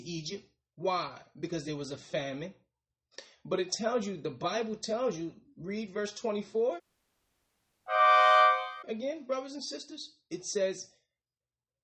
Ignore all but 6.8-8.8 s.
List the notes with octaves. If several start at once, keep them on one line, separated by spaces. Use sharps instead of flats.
C5 D#5 F#5 D6